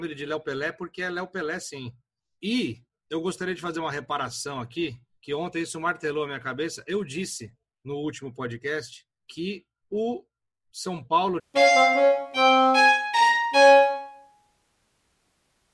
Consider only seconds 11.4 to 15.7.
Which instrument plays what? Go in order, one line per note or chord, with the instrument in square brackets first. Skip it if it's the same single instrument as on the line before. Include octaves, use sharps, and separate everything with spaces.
[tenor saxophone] C#4 [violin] F5
[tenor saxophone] C4
C#4
[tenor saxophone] C4 [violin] G5
[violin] G#5
A#5
[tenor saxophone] C#4 [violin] G#5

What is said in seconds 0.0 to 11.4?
ele de Léo Pelé porque é Léo Pelé sim. E eu gostaria de fazer uma reparação aqui, que ontem isso martelou a minha cabeça. Eu disse no último podcast que o São Paulo